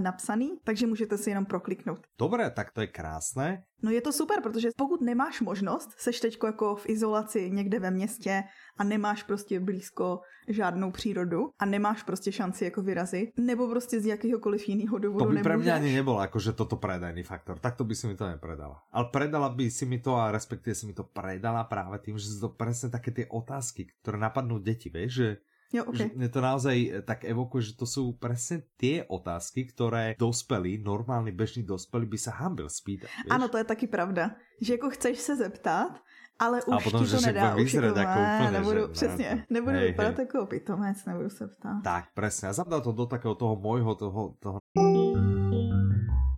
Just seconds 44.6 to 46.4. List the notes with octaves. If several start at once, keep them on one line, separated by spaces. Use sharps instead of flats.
F3 G4
A#3
G2
G2
A#3
G2
A#2
C2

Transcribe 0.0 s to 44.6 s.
napsané, takže můžete si jenom prokliknout. Dobré, tak to je krásné. No je to super, protože pokud nemáš možnost, seš teď jako v izolaci někde ve městě a nemáš prostě blízko žádnou přírodu a nemáš prostě šanci jako vyrazit, nebo prostě z jakéhokoliv jiného důvodu To by pre mňa ani nebolo akože toto predajný faktor. Takto by si mi to nepredala. Ale predala by si mi to a respektíve si mi to predala práve tým, že sú to presne také tie otázky, ktoré napadnú deti, vieš, že Jo, okay. Že to naozaj eh, tak evokuje, že to sú presne tie otázky, ktoré dospelí, normálny bežný dospelý by sa hambil spýtať. Vieš? Ano, to je taky pravda. Že jako chceš se zeptat, ale už a potom, ti to nedá. Už jako, jako úplně, nebudu, že, přesně, ne, nebudu hej, vypadat hej. jako pitomec, nebudu se ptát. Tak, presne. A zabdá to do takého toho môjho, toho, toho